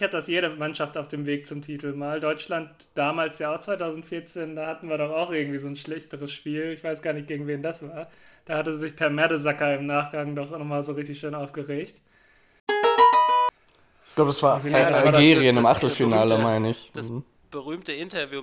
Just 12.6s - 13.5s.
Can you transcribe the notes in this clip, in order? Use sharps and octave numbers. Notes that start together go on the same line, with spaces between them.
G#4
A#4 E5
A#4 B5
D#5 B5
B4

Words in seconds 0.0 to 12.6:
hat das jede Mannschaft auf dem Weg zum Titel mal. Deutschland damals ja auch 2014, da hatten wir doch auch irgendwie so ein schlechteres Spiel. Ich weiß gar nicht, gegen wen das war. Da hatte sich per Mertesacker im Nachgang doch nochmal so richtig schön aufgeregt.